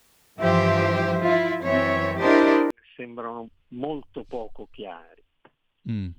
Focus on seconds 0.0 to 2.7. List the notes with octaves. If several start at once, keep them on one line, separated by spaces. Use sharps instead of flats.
G2 E3 F3 G4 C5 E5
E4 F4 E5
F#2 E3 C4 C#5 E5
D4 E4 G4 A#4 C5 D#5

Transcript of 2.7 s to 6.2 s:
sembrano molto poco chiari. Mm.